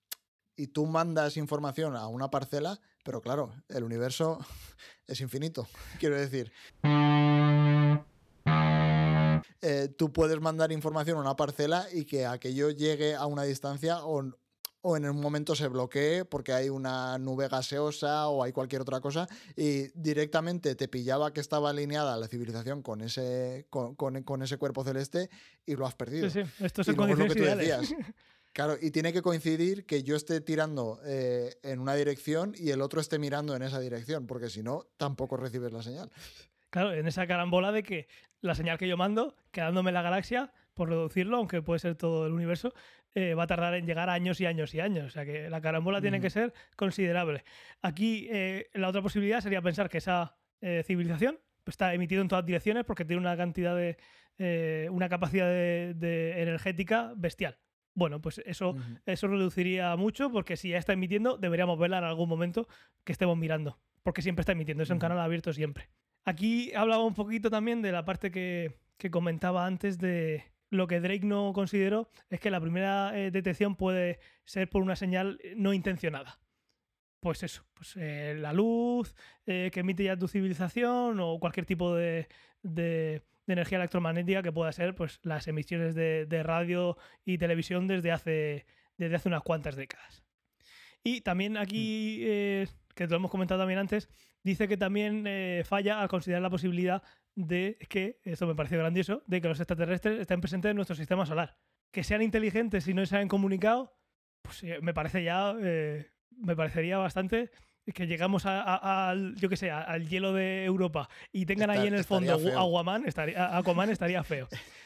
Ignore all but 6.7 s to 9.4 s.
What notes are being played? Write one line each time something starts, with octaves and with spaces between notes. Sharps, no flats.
D3
D#2